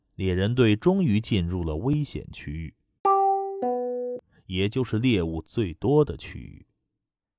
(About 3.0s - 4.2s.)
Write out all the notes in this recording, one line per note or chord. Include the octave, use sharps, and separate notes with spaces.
G4
B3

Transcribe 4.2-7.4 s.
也就是猎物最多的区域。